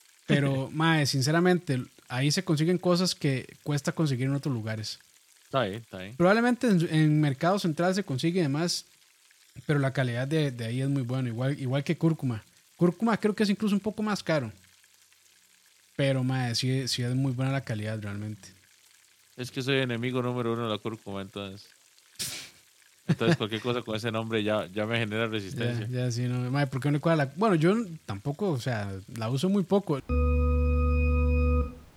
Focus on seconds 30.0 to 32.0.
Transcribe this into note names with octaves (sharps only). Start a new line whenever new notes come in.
D2 B3 D#6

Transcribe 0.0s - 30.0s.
Pero, mae, sinceramente, ahí se consiguen cosas que cuesta conseguir en otros lugares. Está bien, está bien. Probablemente en, en Mercado Central se consigue demás, pero la calidad de, de ahí es muy buena, igual, igual que cúrcuma. Cúrcuma creo que es incluso un poco más caro. Pero, mae, sí, sí es muy buena la calidad realmente. Es que soy enemigo número uno de la cúrcuma, entonces. Entonces cualquier cosa con ese nombre ya, ya me genera resistencia. ya, sí, no. Mae, ¿por qué no la- Bueno, yo tampoco, o sea, la uso muy poco.